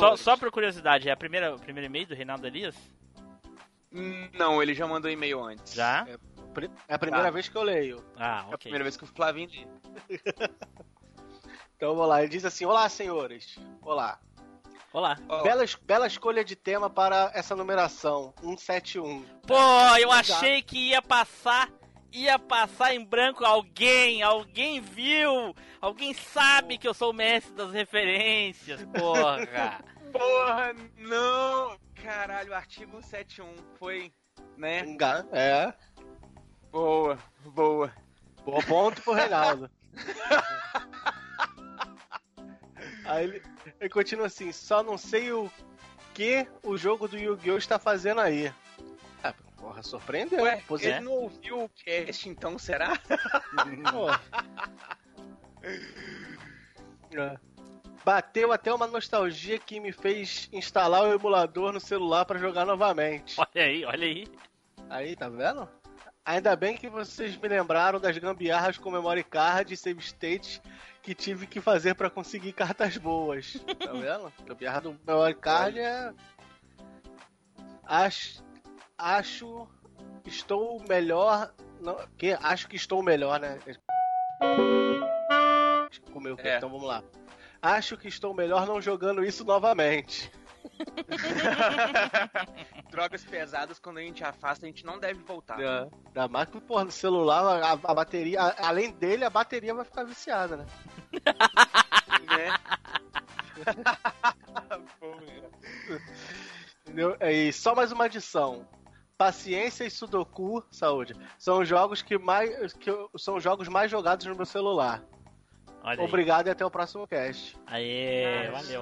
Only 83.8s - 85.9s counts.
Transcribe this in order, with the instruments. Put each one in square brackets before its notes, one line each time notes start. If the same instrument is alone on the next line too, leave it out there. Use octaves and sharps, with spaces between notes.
[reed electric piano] F#5
[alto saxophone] C#4 [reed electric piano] B4 F5
[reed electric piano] A#3 G4 B4
E5
[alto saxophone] D4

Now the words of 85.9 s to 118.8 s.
Comeu. É. Então vamos lá. Acho que estou melhor não jogando isso novamente. Drogas pesadas, quando a gente afasta, a gente não deve voltar. É. Da máquina, porra, no celular, a, a bateria. a- além dele, a bateria vai ficar viciada, né? Né? Entendeu? E só mais uma adição. Paciência e Sudoku, saúde, são jogos que mais que eu- são jogos mais jogados no meu celular. Olha aí. Obrigado e até o próximo cast. Aê, valeu.